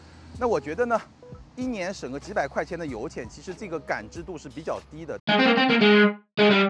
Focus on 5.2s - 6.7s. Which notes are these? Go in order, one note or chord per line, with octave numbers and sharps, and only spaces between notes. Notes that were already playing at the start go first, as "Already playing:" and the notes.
G#3
C4
A#3
C4
A#3
G#3
G#3
G3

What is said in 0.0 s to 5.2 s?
那我觉得呢？一年省个几百块钱的油钱，其实这个感知度是比较低的。